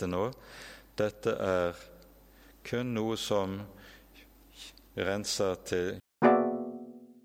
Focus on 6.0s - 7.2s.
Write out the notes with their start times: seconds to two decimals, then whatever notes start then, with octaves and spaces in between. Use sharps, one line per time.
6.22 A#3 B3 F#4 G#4 D5 E5